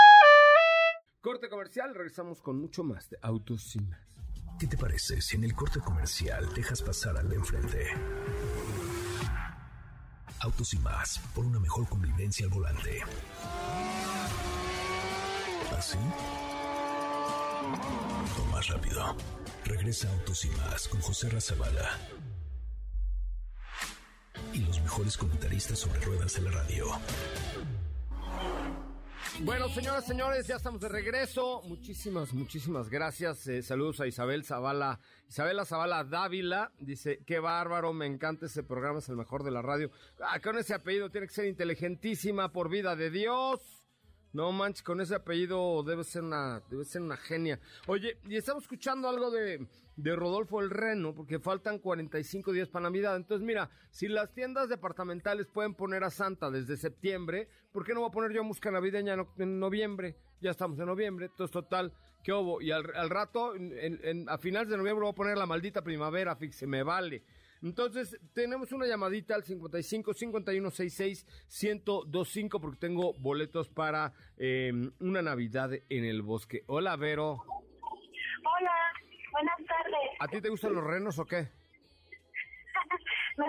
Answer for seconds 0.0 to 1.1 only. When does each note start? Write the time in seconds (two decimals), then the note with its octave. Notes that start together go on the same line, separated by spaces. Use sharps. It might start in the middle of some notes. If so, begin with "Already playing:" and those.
Already playing: G#5
0.22 D5
0.56 E5